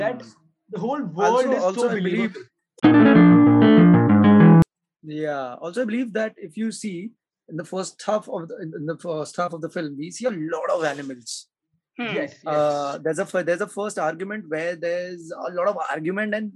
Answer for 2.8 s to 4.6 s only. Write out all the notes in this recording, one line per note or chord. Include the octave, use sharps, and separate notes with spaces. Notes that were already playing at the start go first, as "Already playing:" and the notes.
A#2 D#4
D4
A3
C#4
F3 D4
A#2
A#2
A3
F3
A#2
G#2
G#3
E3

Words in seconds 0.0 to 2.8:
that the whole world also, is also so I believe, believable.